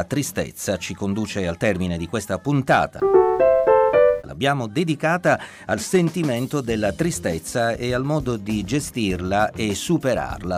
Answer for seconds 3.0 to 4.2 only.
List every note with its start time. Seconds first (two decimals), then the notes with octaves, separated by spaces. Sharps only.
3.02 G4
3.14 F#4 A4
3.40 C5 E5
3.67 A4 C5
3.93 B4 D5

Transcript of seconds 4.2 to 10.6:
L'abbiamo dedicata al sentimento della tristezza e al modo di gestirla e superarla.